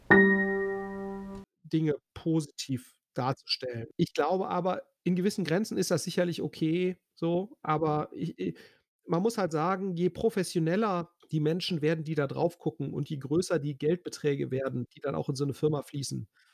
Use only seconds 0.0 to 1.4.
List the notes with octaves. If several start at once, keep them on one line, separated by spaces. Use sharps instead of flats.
G3 A#6